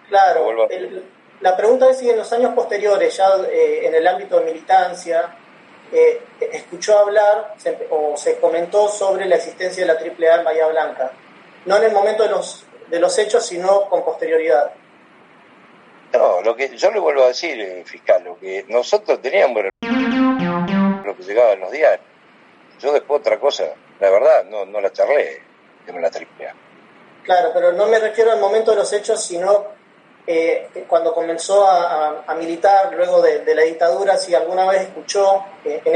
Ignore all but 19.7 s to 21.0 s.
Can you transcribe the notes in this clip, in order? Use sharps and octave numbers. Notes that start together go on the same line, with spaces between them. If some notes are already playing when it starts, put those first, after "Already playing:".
A#3
C4
A#3
C4
F3
G3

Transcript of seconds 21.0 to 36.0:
lo que llegaba en los diarios. Yo después otra cosa, la verdad, no, no la charlé, que me la triple Claro, pero no me refiero al momento de los hechos, sino eh, cuando comenzó a, militar, luego de, la dictadura, si alguna vez escuchó eh, en